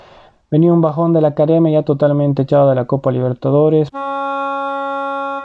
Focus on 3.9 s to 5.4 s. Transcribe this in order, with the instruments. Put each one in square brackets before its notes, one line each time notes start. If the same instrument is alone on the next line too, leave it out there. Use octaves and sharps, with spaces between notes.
[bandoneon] C#4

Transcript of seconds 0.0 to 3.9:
Venía un bajón de la academia ya totalmente echado de la Copa Libertadores.